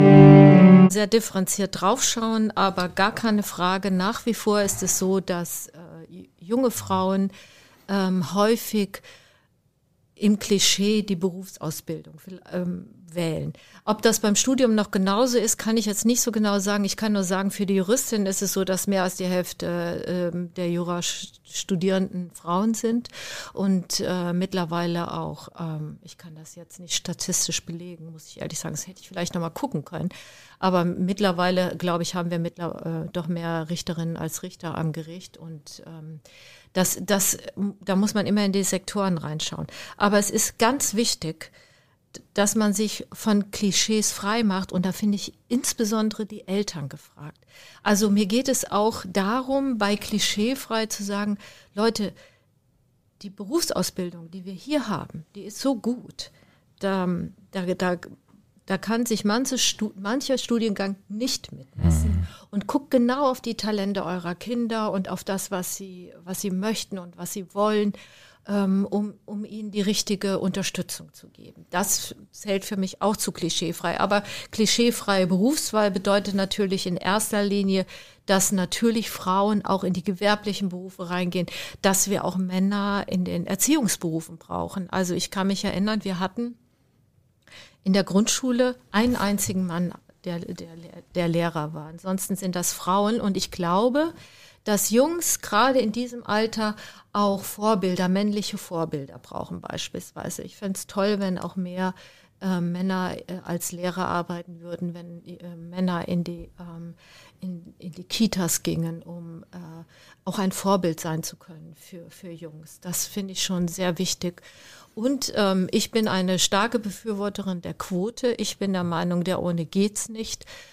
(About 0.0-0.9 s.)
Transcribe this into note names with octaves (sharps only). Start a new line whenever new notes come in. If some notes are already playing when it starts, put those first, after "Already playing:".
Already playing: D3 G3
F#3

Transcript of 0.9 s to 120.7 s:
sehr differenziert draufschauen, aber gar keine Frage. Nach wie vor ist es so, dass äh, junge Frauen ähm, häufig im Klischee die Berufsausbildung ähm, wählen. Ob das beim Studium noch genauso ist, kann ich jetzt nicht so genau sagen. Ich kann nur sagen, für die Juristin ist es so, dass mehr als die Hälfte ähm, der Jurastudierenden Frauen sind und äh, mittlerweile auch, ähm, ich kann das jetzt nicht statistisch belegen, muss ich ehrlich sagen, das hätte ich vielleicht noch mal gucken können. Aber mittlerweile, glaube ich, haben wir mittler, äh, doch mehr Richterinnen als Richter am Gericht und ähm, das, das, da muss man immer in die Sektoren reinschauen. Aber es ist ganz wichtig, dass man sich von Klischees frei macht. Und da finde ich insbesondere die Eltern gefragt. Also mir geht es auch darum, bei Klischeefrei zu sagen, Leute, die Berufsausbildung, die wir hier haben, die ist so gut. Da, da, da Da kann sich manche Stu mancher Studiengang nicht mitmessen mhm. und guckt genau auf die Talente eurer Kinder und auf das, was sie, was sie möchten und was sie wollen ähm, um, um ihnen die richtige Unterstützung zu geben. Das zählt für mich auch zu klischeefrei. Aber klischeefreie Berufswahl bedeutet natürlich in erster Linie, dass natürlich Frauen auch in die gewerblichen Berufe reingehen, dass wir auch Männer in den Erziehungsberufen brauchen. Also ich kann mich erinnern, wir hatten in der Grundschule einen einzigen Mann, der, der, der Lehrer war. Ansonsten sind das Frauen und ich glaube, dass Jungs gerade in diesem Alter auch Vorbilder, männliche Vorbilder brauchen beispielsweise. Ich fände es toll, wenn auch mehr äh, Männer äh, als Lehrer arbeiten würden, wenn äh, Männer in die, ähm, in, in die Kitas gingen, um äh, auch ein Vorbild sein zu können für, für Jungs. Das finde ich schon sehr wichtig. Und ähm, ich bin eine starke Befürworterin der Quote. Ich bin der Meinung, der ohne geht's nicht.